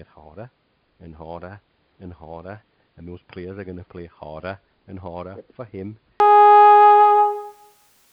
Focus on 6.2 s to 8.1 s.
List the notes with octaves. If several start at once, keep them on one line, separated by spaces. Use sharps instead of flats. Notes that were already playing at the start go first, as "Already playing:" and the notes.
Already playing: G#4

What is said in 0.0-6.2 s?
get harder and harder and harder, and those players are going to play harder and harder for him,